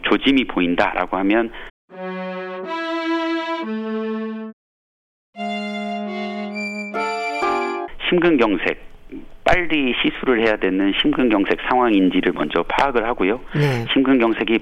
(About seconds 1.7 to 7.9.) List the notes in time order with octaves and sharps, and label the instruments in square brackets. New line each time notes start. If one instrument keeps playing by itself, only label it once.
[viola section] F#3
E4
A3
[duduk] G#3 [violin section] F5
[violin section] F#4 F5
D7
[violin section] D4 D5 D7 [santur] A4 F5
[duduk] B3 [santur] F4 G4 G#5